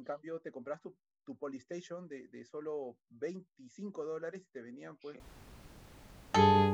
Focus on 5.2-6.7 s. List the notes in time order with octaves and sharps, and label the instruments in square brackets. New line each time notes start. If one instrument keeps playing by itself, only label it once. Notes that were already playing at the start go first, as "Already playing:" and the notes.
[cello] G2 G#4 [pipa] A4